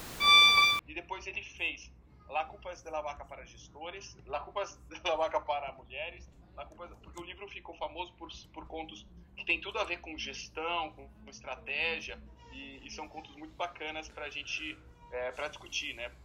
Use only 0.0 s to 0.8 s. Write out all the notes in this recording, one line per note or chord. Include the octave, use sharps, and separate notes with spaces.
D6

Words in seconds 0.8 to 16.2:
E depois ele fez La Culpa de la Vaca para gestores, La Culpa de la Vaca para mulheres, La porque o livro ficou famoso por, por contos que tem tudo a ver com gestão, com, com estratégia, e, e, são contos muito bacanas para a gente é, para discutir, né?